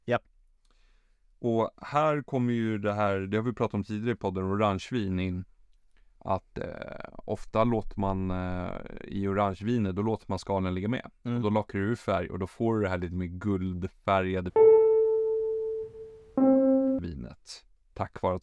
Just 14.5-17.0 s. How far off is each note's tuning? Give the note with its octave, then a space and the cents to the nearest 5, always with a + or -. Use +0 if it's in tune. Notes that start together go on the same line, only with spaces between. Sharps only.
A4 +5
C4 +30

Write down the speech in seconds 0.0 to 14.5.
Japp. Och här kommer ju det här, det har vi pratat om tidigare i podden, orangevin in. Att eh, ofta låter man eh, i orangevinet, då låter man skalen ligga med. Mm. Och då lockar du ur färg och då får du det här lite mer guldfärgade